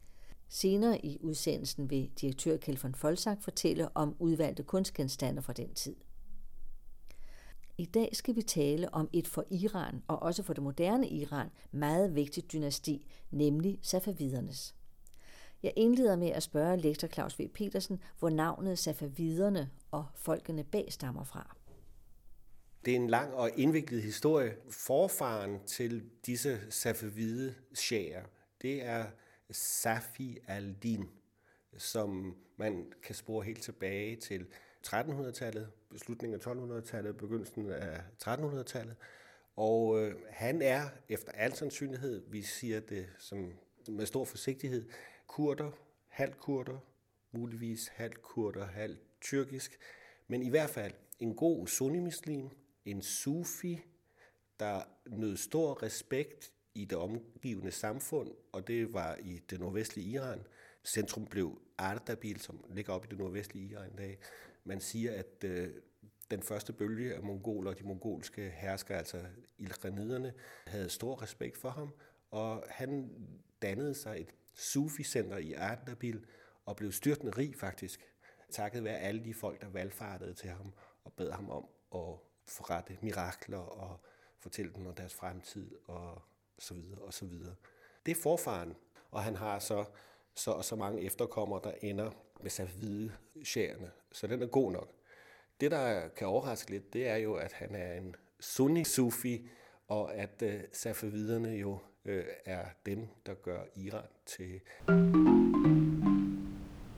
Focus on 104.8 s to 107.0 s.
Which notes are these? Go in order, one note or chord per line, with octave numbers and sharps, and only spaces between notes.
F3 G4
D#4
A3 C4 F4
D4
D#3 D#4
G3 D4